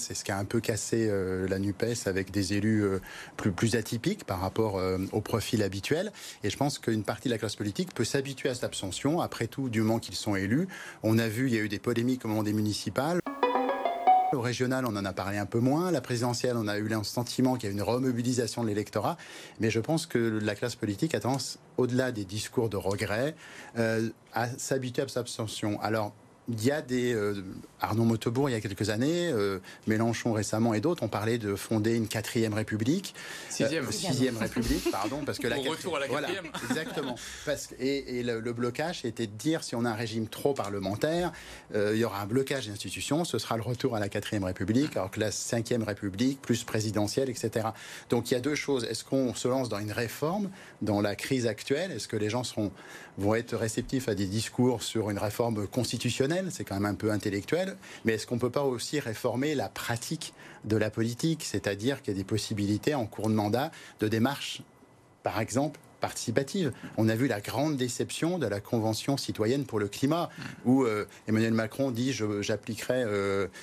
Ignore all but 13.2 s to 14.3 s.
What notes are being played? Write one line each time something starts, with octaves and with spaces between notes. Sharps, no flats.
C#4
B4
C4
C#5
F5
F#5